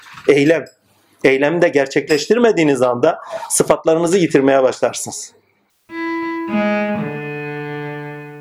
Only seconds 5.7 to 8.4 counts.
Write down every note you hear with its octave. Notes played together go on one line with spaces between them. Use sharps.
E4
G#3
D3